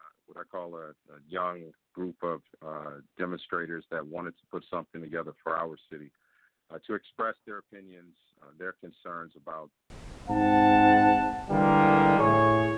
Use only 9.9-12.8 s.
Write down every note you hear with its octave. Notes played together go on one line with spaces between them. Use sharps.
G#2 C4 F#5 A5
D3 E3 G3 G#3 A#3
A2 G#4 C#5